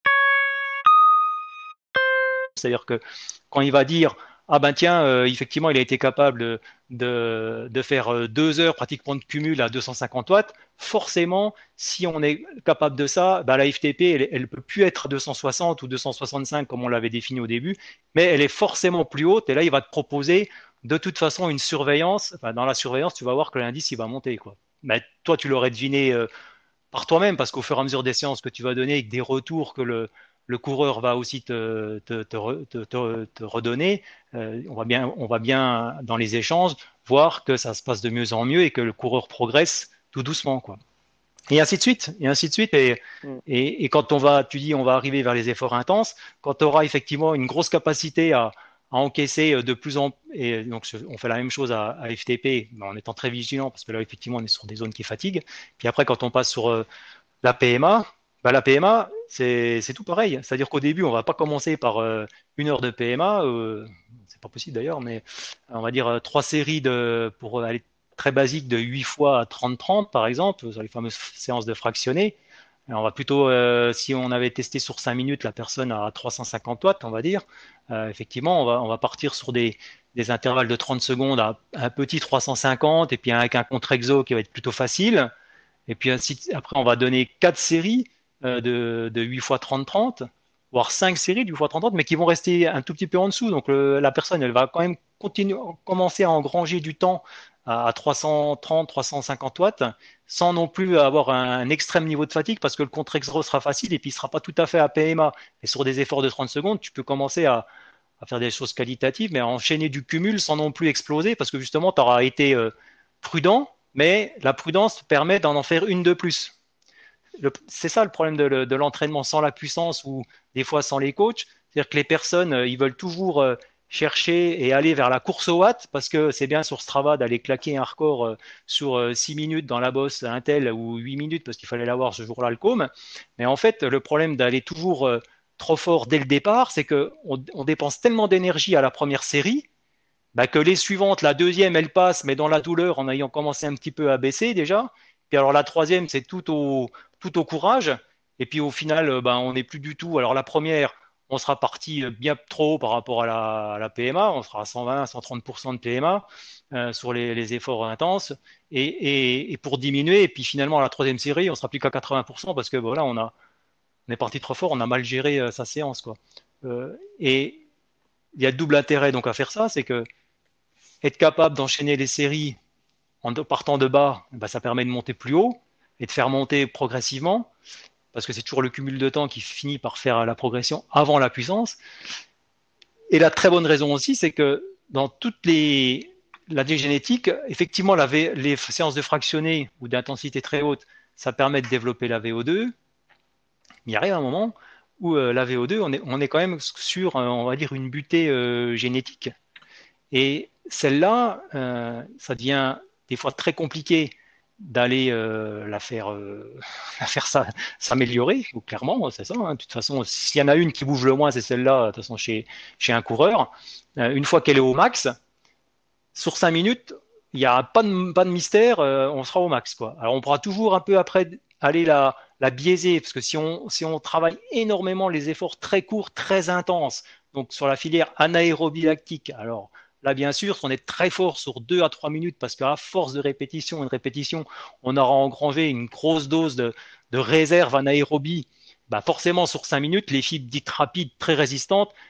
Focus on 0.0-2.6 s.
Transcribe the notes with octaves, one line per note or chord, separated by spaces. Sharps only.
C#5
D#6
C5